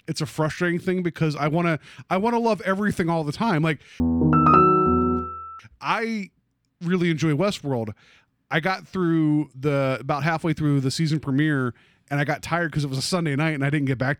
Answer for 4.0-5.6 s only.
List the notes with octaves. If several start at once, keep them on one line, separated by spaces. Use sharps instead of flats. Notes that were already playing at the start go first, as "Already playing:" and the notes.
Already playing: E2
D#3
E6
D#6
F#3 E6
E2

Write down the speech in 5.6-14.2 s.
I really enjoy Westworld. I got through the about halfway through the season premiere and I got tired because it was a Sunday night and I didn't get back